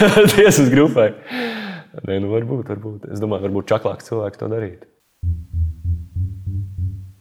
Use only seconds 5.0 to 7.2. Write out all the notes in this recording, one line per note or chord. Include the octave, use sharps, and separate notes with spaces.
F2
E2
F2
F#2
G2
F#2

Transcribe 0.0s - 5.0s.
tiesas grupai. Nē, nu varbūt, varbūt. Es domāju, varbūt čaklāks cilvēks to darīt.